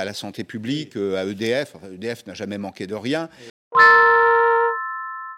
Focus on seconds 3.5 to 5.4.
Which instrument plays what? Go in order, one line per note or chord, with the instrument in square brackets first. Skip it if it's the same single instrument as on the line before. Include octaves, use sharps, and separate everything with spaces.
[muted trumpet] A#4 [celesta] C6 E6 A6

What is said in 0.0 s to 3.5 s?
à la santé publique, euh, à EDF. Enfin, EDF n'a jamais manqué de rien.